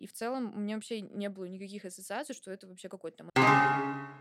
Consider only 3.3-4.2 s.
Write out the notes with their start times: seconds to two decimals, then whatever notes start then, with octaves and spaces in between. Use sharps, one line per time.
3.36 C3
3.42 G#3
3.47 C#3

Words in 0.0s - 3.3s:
И в целом у меня вообще не было никаких ассоциаций, что это вообще какой-то там